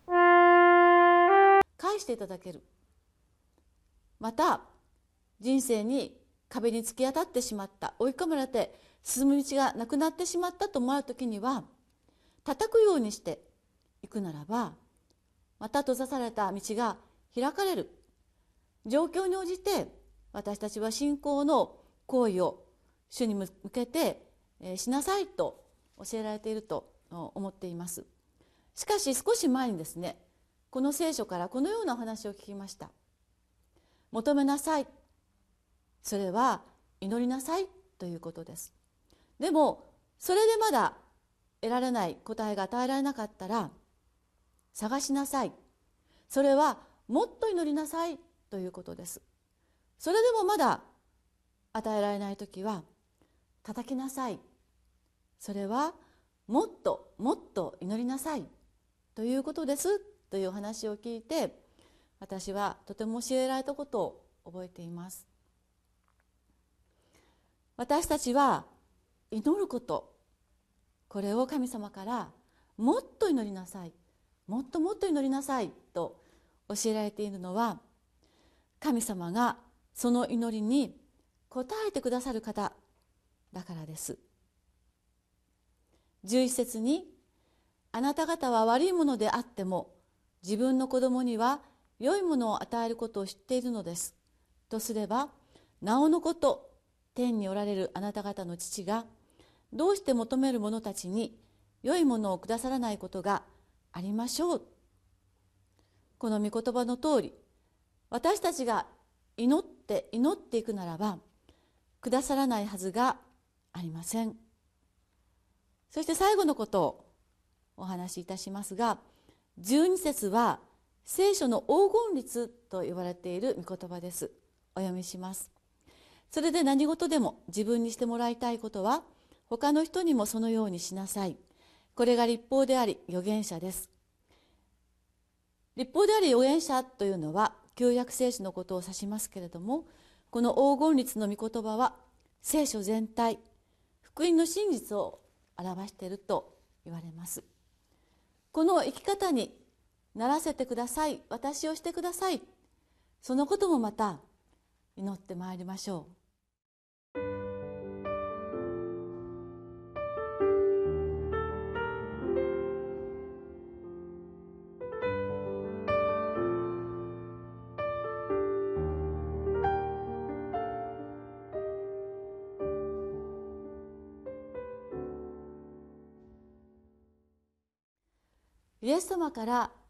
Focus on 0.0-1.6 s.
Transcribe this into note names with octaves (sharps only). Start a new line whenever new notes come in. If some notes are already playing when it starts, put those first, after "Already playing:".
F4
G4